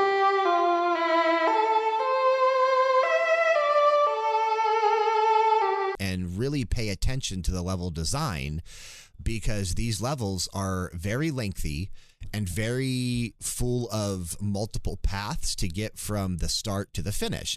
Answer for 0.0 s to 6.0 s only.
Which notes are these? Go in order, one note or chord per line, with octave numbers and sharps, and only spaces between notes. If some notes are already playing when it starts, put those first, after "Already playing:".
Already playing: G4
F4
E4
A4
C5
E5
D5
A4
G4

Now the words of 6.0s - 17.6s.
and really pay attention to the level design because these levels are very lengthy and very full of multiple paths to get from the start to the finish.